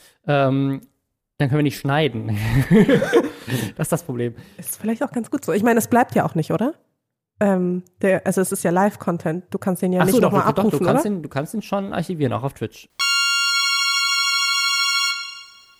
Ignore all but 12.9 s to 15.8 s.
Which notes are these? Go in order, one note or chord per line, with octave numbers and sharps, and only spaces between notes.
C#6 F6